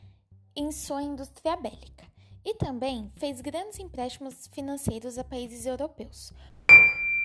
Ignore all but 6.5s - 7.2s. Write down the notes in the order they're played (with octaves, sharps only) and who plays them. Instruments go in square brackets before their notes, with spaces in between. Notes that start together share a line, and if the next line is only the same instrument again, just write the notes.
[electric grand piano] D7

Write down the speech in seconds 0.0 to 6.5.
em sua indústria bélica e também fez grandes empréstimos financeiros a países europeus.